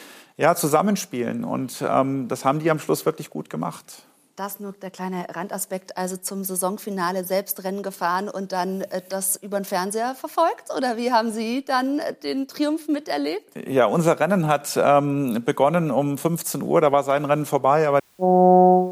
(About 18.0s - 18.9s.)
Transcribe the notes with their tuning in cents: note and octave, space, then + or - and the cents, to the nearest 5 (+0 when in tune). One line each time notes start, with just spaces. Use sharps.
F#3 -25